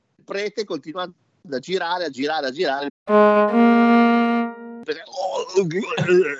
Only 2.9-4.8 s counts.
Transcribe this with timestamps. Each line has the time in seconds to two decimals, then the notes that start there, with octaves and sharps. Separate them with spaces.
3.09 G#3
3.51 A#3